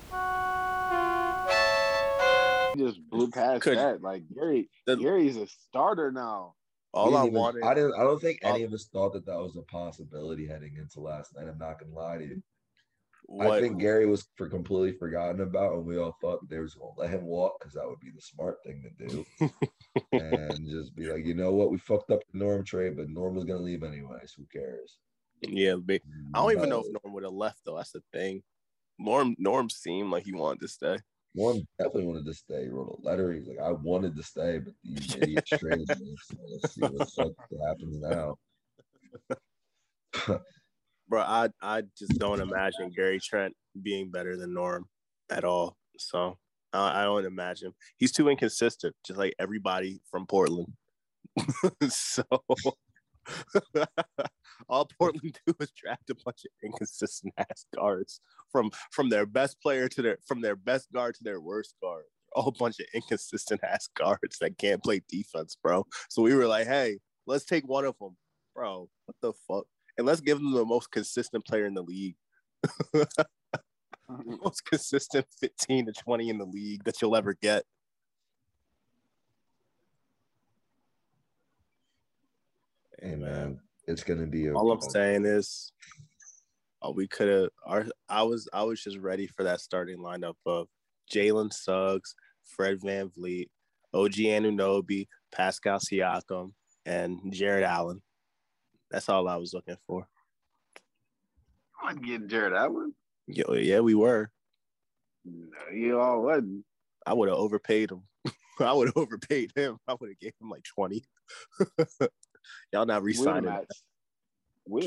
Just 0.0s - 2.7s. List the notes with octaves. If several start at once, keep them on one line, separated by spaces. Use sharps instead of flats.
F#4
F4
C#5 E5 A5
C5 F#5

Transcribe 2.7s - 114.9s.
just blew past Could- that. Like Gary, The- Gary's a starter now. All I didn't even- wanted, I didn't. I don't think any uh, of us thought that that was a possibility heading into last night. I'm not gonna lie to you. I think Gary was for completely forgotten about, and we all thought they was gonna let him walk because that would be the smart thing to do, and just be like, you know what, we fucked up the Norm trade, but Norm was gonna leave anyways. Who cares? Yeah, ba- I don't even know if Norm would have left though. That's the thing. Norm Norm seemed like he wanted to stay. Norm definitely wanted to stay. He wrote a letter. He's like, I wanted to stay, but these idiots traded me. So let's see what happens now. Bro, I I just don't imagine Gary Trent being better than Norm at all. So I, I don't imagine he's too inconsistent, just like everybody from Portland. so all Portland do is draft a bunch of inconsistent ass guards from from their best player to their from their best guard to their worst guard. A whole bunch of inconsistent ass guards that can't play defense, bro. So we were like, hey, let's take one of them, bro. What the fuck? And let's give them the most consistent player in the league. Mm-hmm. most consistent 15 to 20 in the league that you'll ever get. Hey man, it's gonna be. All I'm saying is, oh, we could have. Our I was I was just ready for that starting lineup of Jalen Suggs, Fred Van VanVleet, OG Anunoby, Pascal Siakam, and Jarrett Allen. That's all I was looking for. I'm getting Jarrett Allen. Yeah, yeah, we were. No, you all wasn't. I would have overpaid him. I would have overpaid him. I would have gave him like 20. Y'all not re-signing. Win a match. Win